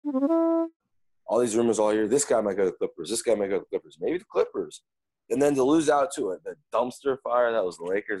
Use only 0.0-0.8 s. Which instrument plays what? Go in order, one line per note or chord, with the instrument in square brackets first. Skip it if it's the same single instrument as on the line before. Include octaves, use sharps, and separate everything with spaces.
[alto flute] D4
C4
C#4
E4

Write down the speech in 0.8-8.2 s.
All these rumors all year. This guy might go to the Clippers. This guy might go to the Clippers. Maybe the Clippers. And then to lose out to it, the dumpster fire that was the Lakers.